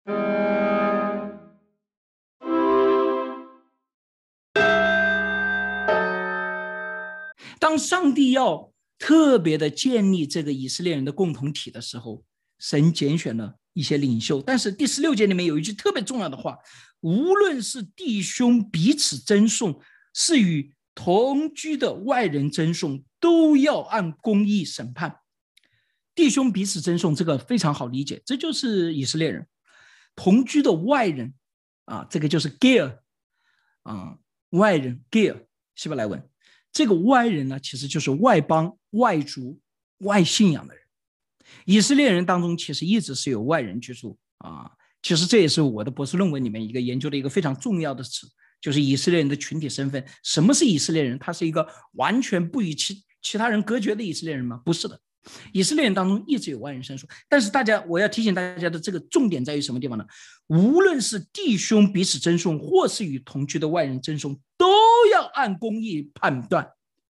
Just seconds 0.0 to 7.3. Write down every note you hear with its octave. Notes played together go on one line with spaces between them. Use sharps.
E2 G3 G#3
C4 E4 G4 C5
C2 G#4 E5 G6 E7
F#3 A4 D#5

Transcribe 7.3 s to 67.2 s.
当上帝要特别的建立这个以色列人的共同体的时候，神拣选了一些领袖。但是第十六节里面有一句特别重要的话：无论是弟兄彼此赠送，是与同居的外人赠送，都要按公义审判。弟兄彼此赠送，这个非常好理解，这就是以色列人同居的外人 啊，这个就是 gear。啊，外人 gear 希伯来文，这个外人呢，其实就是外邦、外族、外信仰的人。以色列人当中，其实一直是有外人居住啊。其实这也是我的博士论文里面一个研究的一个非常重要的词，就是以色列人的群体身份。什么是以色列人？他是一个完全不与其其他人隔绝的以色列人吗？不是的。以色列人当中一直有外人申诉，但是大家，我要提醒大家的这个重点在于什么地方呢？无论是弟兄彼此赠送，或是与同居的外人赠送，都要按公义判断。